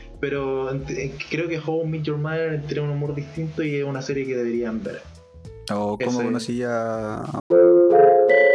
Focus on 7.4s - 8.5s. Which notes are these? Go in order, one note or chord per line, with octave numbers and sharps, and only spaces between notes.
F4 A4 C5
G#4 A4 C5 F5
C5 C#5 B6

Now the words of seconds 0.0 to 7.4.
pero creo que How Meet Your Mother tiene un humor distinto y es una serie que deberían ver. O cómo Ese- conocía